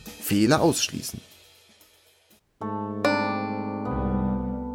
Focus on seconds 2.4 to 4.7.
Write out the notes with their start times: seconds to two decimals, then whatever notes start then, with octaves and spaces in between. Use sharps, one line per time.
2.61 G#2 A3 A4
3.05 C3 G3 D4
3.85 C2 G3 B3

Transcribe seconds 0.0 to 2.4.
Fehler ausschließen.